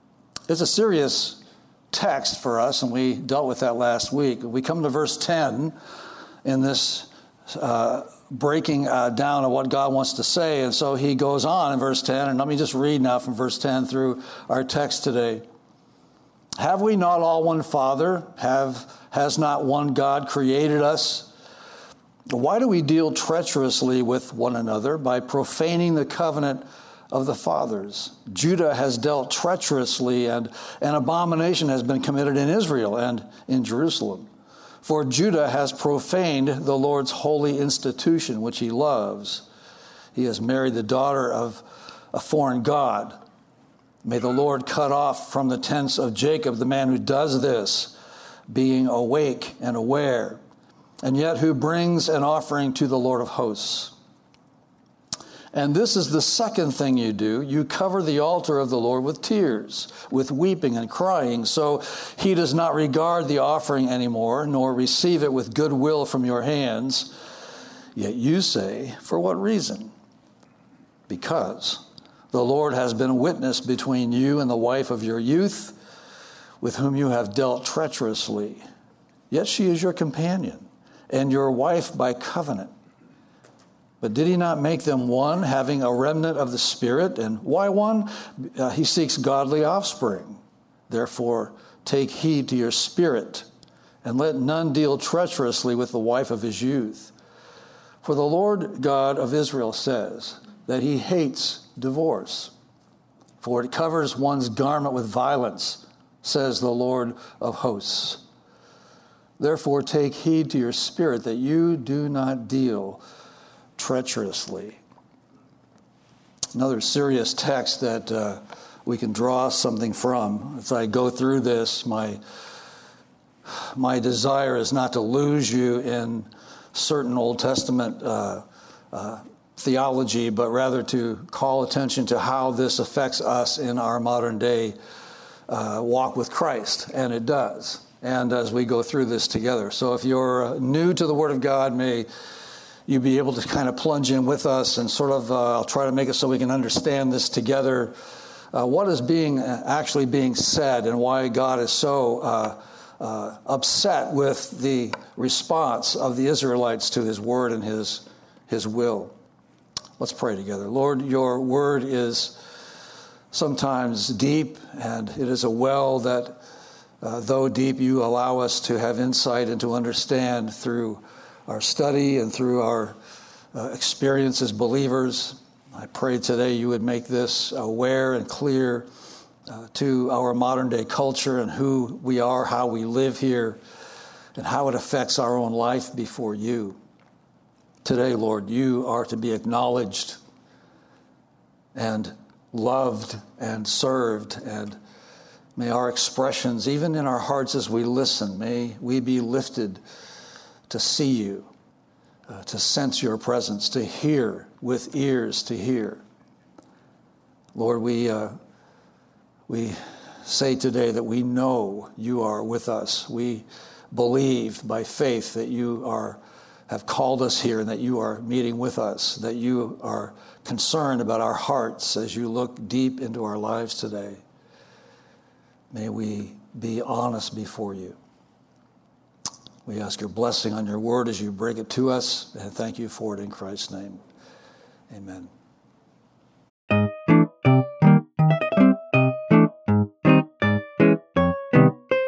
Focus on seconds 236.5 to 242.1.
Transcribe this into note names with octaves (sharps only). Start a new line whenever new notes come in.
G#2 D#5
E3 A3 D4
C3 D5
D#3 G3 A#3
D#3
E5
D#5
E5
G3 C4
C3 D#5
E3 A3 D4
G#2
D#3 G3 C4 D#4
G#2 D5
E3 G#3 C#4
F2 C#5
C3 D#3 G3 B3
C5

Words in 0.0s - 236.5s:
It's a serious text for us, and we dealt with that last week. We come to verse 10 in this uh, breaking uh, down of what God wants to say. And so he goes on in verse 10, and let me just read now from verse 10 through our text today. Have we not all one Father? Have, has not one God created us? Why do we deal treacherously with one another by profaning the covenant of the fathers? Judah has dealt treacherously, and an abomination has been committed in Israel and in Jerusalem. For Judah has profaned the Lord's holy institution, which he loves. He has married the daughter of a foreign God. May the Lord cut off from the tents of Jacob the man who does this. being awake and aware, and yet who brings an offering to the Lord of hosts. And this is the second thing you do. You cover the altar of the Lord with tears, with weeping and crying. So he does not regard the offering anymore, nor receive it with goodwill from your hands. Yet you say, For what reason? Because the Lord has been witness between you and the wife of your youth, with whom you have dealt treacherously. Yet she is your companion and your wife by covenant. But did he not make them one, having a remnant of the Spirit? And why one? Uh, he seeks godly offspring. Therefore, take heed to your spirit, and let none deal treacherously with the wife of his youth. For the Lord God of Israel says that he hates divorce, for it covers one's garment with violence, says the Lord of hosts. Therefore, take heed to your spirit that you do not deal treacherously. Another serious text that uh, we can draw something from. As I go through this, my, my desire is not to lose you in certain Old Testament uh, uh, theology, but rather to call attention to how this affects us in our modern day uh, walk with Christ. And it does. And as we go through this together. So if you're new to the Word of God, may you be able to kind of plunge in with us and sort of, uh, I'll try to make it so we can understand this together. Uh, what is being uh, actually being said and why God is so uh, uh, upset with the response of the Israelites to his word and his, his will. Let's pray together. Lord, your word is sometimes deep, and it is a well that, uh, though deep, you allow us to have insight and to understand through our study and through our uh, experience as believers. I pray today you would make this aware and clear uh, to our modern day culture and who we are, how we live here, and how it affects our own life before you. Today, Lord, you are to be acknowledged and loved and served, and may our expressions, even in our hearts as we listen, may we be lifted to see you, uh, to sense your presence, to hear with ears to hear. Lord, we, uh, we say today that we know you are with us. We believe by faith that you are, have called us here and that you are meeting with us, that you are concerned about our hearts as you look deep into our lives today. May we be honest before you. We ask your blessing on your word as you bring it to us, and thank you for it in Christ's name. Amen.